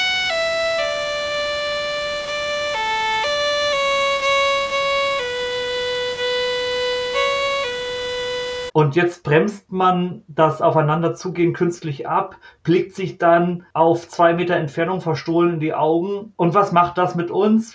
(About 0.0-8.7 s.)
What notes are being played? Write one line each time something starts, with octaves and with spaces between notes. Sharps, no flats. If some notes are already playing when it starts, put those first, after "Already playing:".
Already playing: F#5
E5
D5
D5
A4
D5
C#5
C#5
C#5
B4
B4
C#5
B4